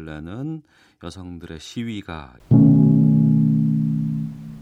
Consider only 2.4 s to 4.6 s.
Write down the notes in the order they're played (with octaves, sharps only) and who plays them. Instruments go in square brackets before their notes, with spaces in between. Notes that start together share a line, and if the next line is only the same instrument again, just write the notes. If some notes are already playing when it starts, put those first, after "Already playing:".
[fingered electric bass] B2 D#3 A3 C#4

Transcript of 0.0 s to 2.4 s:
내는 여성들의 시위가